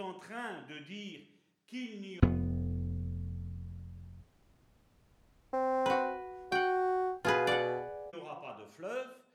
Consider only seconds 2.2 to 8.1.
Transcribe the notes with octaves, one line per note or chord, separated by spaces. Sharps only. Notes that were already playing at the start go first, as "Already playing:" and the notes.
F1 F2 B3
C4
F#4 B4
F#4 F#5 G5
B2 F4 G#4 B4
D5 F#5